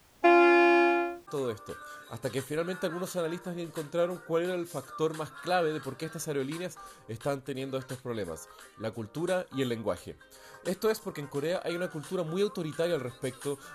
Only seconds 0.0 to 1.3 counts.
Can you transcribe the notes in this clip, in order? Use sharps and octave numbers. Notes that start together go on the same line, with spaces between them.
C#4 F4